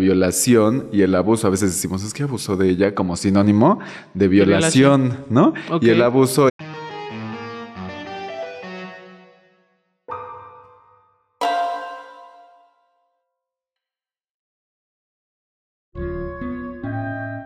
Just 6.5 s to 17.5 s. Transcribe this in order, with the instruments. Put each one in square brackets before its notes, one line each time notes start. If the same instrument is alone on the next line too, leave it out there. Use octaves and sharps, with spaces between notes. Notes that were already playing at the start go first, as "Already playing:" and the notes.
[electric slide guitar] D#3
A#4
G#4
A2
A#3
F#2
D4
G4
E5
B4
F#3
[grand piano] B4 A5 A#5 C6 D6 D#6
[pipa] C5 F5 B5
[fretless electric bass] D#1 C#2 F3 [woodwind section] F4 C#5
[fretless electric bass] B3
[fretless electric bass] A2 C#4 [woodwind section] D#5 E5 G5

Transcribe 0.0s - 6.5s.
violación y el abuso. A veces decimos es que abusó de ella como sinónimo de violación, ¿no? Y el abuso